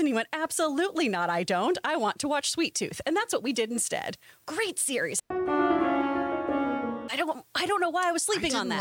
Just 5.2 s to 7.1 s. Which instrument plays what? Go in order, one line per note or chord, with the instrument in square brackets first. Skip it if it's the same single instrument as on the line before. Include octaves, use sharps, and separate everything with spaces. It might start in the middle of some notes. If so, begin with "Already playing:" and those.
[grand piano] F#4
[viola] D4 [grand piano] F#4
[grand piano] F4
E4
[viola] C#4 [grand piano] F4
[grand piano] F4
D#4
[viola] C#4 [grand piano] D4
[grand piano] B3
A#3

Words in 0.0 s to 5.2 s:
And he went, absolutely not. I don't. I want to watch Sweet Tooth. And that's what we did instead. Great series.